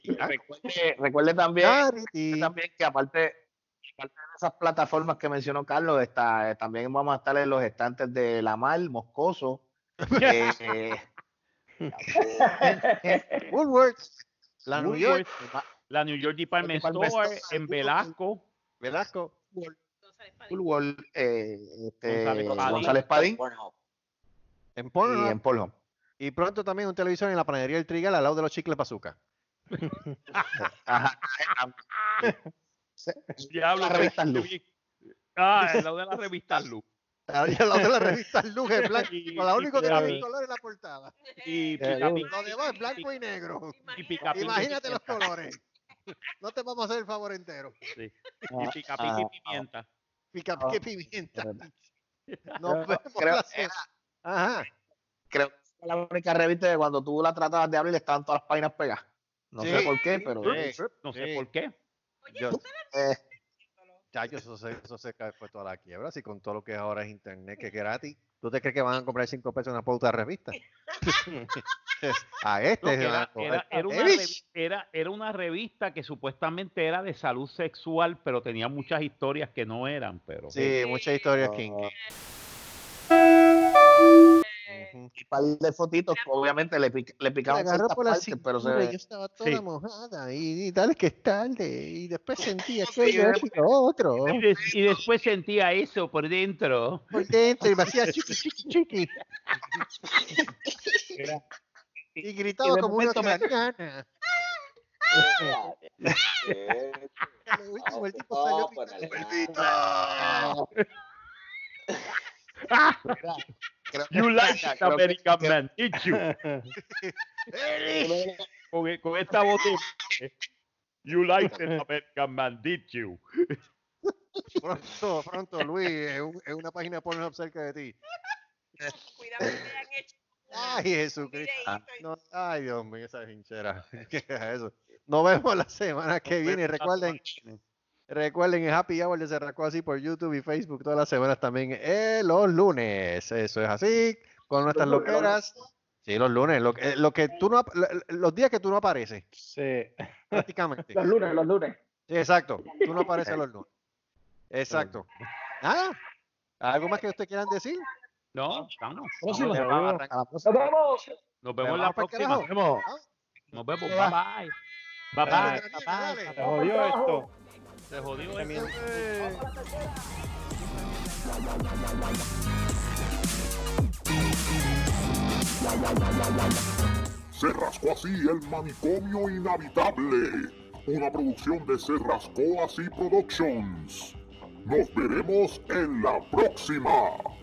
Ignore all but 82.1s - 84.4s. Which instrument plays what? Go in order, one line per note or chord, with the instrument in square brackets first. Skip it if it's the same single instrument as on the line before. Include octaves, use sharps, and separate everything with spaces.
[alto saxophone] E4 [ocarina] F#5
[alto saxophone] D5
[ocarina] E4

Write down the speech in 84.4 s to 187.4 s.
Eh. Y par de fotitos, obviamente le, pic- le picaban por la pero se yo estaba toda Sí. mojada y, y dale que es tarde y después sentía aquello y otro y después sentía eso por dentro. por dentro y me hacía chiqui chiqui chiqui y gritaba y de como una. Eh, Lo último el tipo salió que- you like que- American que- man, did you? Con, con esta voz de- You like it, American man, did you? Pronto, pronto, Luis, es, un- es una página porno cerca de ti. Cuidado que te hayan hecho Ay, Jesucristo. y- No, ay, Dios mío, esa hinchera. ¿Qué es eso? Nos vemos la semana que viene. Recuerden, recuerden el Happy Hour de Cerracó así por YouTube y Facebook todas las semanas también eh, los lunes. Eso es así, con nuestras Los lunes, loqueras. Sí, los lunes, lo, que- lo que tú no, los días que tú no apareces, Sí. prácticamente. Los lunes, los lunes. Sí, exacto, tú no apareces los lunes. Exacto. Nada, ¿algo más que ustedes quieran decir? No. Próximo. Vamos próxima. Nos vemos. Nos vemos en la Vamos próxima. carajo. Vemos. Nos vemos. Bye bye. Bye bye. dale, dale. Se jodió esto. Se jodió esto. Se rascó así el manicomio inhabitable. Una producción de Se rascó así Productions. Nos veremos en la próxima.